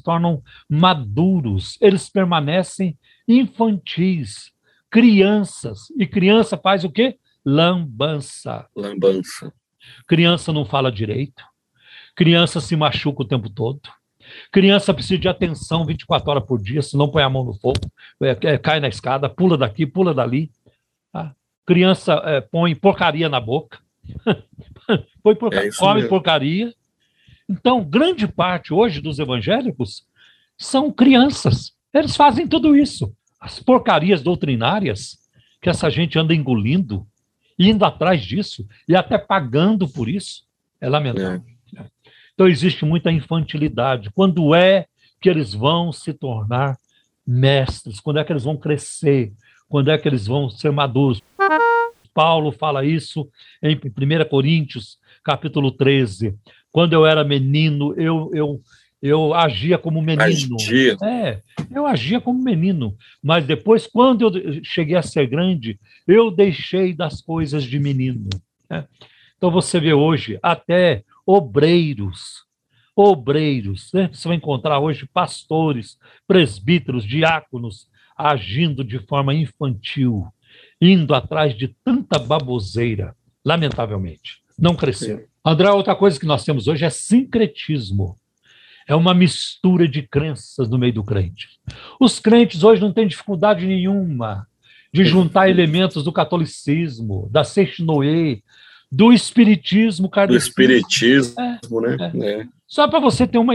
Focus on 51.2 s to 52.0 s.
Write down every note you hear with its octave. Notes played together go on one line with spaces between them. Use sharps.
G4
D#4
A#4